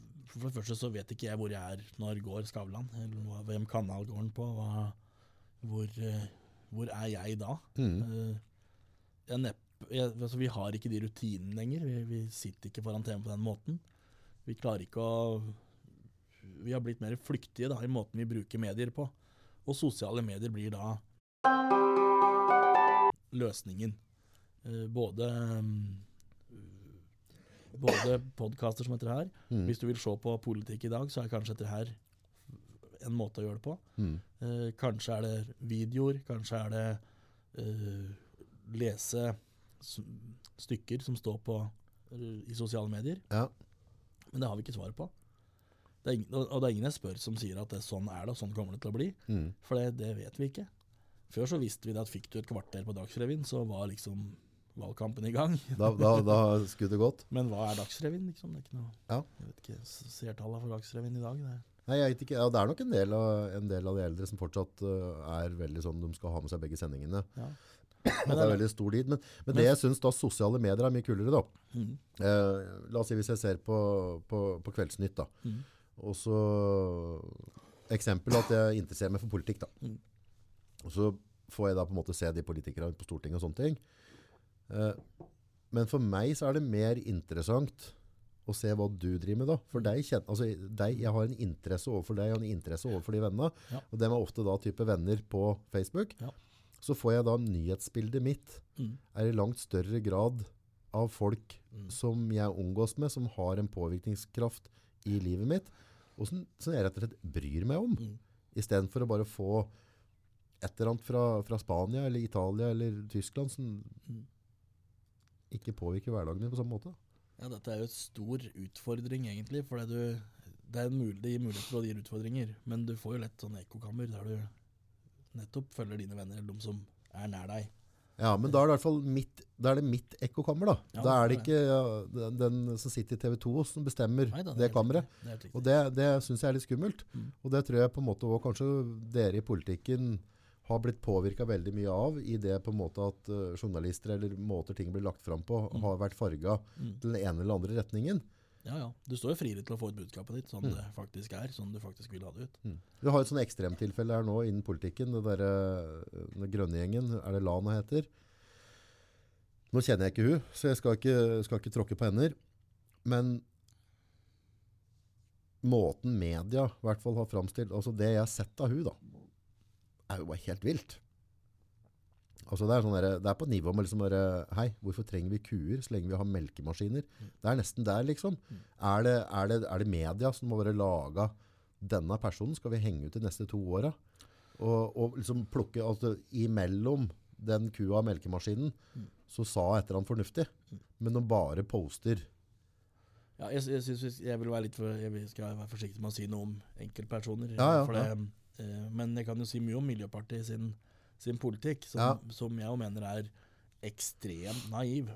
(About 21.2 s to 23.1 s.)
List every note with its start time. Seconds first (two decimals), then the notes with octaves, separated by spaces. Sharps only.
21.44 C4 G5
21.70 G3
21.96 G3
22.22 G3
22.48 G3 F#5
22.63 G5
22.74 G3 A5
22.88 B5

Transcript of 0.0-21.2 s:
For det første så vet ikke jeg hvor jeg er når går Skavlan, eller hvem kanal går den på. Hvor, eh, hvor er jeg da? Mm. jeg nepp, jeg, altså vi har ikke de rutinene lenger. Vi, vi sitter ikke foran TV på den måten. Vi klarer ikke å Vi har blitt mer flyktige da, i måten vi bruker medier på. Og sosiale medier blir da